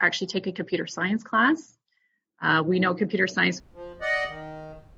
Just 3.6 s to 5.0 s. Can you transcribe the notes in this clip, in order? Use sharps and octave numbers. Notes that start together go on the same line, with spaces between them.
F3
D5 D#5 F#5
D#3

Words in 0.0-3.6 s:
actually take a computer science class. Uh, we know computer science